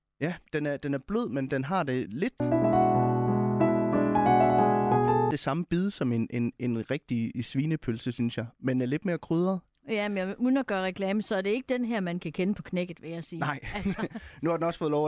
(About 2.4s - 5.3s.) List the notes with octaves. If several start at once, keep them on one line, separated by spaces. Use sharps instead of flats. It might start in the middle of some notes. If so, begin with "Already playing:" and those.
Already playing: B2 D4 D5
E4 E5
G#3 E5
F#4 F#5
B2
G#3
B2 E4 E5
G#3 D4 D5
G#5
B2 F#4 F#5
E5
F#5
G#3 G#4 G#5
F#5
B2 G#4 G#5
A4 A5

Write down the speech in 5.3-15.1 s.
det samme bid som en, en, en rigtig svinepølse, synes jeg. Men er lidt mere krydret. Ja, men jeg- uden at gøre reklame, så er det ikke den her, man kan kende på knækket, vil jeg sige. Nej, Altså, nu har den også fået lov